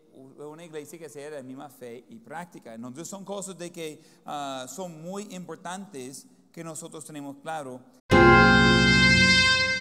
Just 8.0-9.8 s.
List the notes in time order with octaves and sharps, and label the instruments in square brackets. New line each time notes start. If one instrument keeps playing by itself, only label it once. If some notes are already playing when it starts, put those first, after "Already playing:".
[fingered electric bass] C2 F#2 A#2 [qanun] C4 F4 G#4 [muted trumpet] C5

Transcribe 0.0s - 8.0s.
una iglesia que sea de la misma fe y práctica. Entonces son cosas de que ah, son muy importantes que nosotros tenemos claro